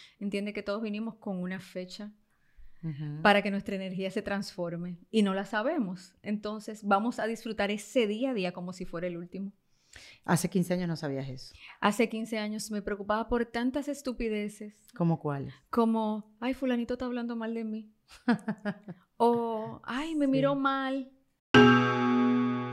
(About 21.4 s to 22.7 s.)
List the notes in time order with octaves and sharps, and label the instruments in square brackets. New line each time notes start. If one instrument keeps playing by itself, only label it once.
[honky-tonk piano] B2 G#4 E6 G6 F7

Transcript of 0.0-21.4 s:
entiende que todos vinimos con una fecha para que nuestra energía se transforme y no la sabemos. Entonces vamos a disfrutar ese día a día como si fuera el último. Hace 15 años no sabías eso. Hace 15 años me preocupaba por tantas estupideces. ¿Cómo cuáles? Como, ay, fulanito está hablando mal de mí. o, ay, me miró mal.